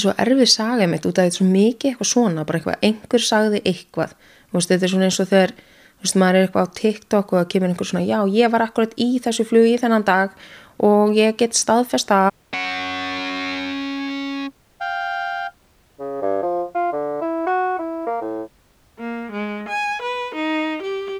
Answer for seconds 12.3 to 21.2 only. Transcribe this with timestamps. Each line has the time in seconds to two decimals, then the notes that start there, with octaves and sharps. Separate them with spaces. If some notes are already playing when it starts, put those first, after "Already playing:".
12.54 C#4 F#5
14.81 F5 G5
16.00 C#3
16.21 G2
16.43 F3
16.75 F4
16.93 D3
17.21 E4
17.47 F#4
17.79 E4
18.07 A#3
18.21 A2
18.99 A#3
19.32 G#3
19.69 G#5
20.02 B4
20.35 D#4
20.83 G4